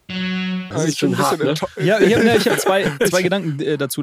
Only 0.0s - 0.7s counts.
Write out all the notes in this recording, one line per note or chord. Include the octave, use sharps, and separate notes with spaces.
F#3